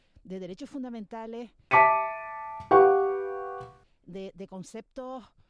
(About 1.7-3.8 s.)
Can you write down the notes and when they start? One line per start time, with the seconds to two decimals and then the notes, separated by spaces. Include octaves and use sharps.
1.71 E5 A5 D6 B6 C#7 D#7
2.71 G4 B4 F5 F#5 C#6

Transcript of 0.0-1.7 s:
de derechos fundamentales,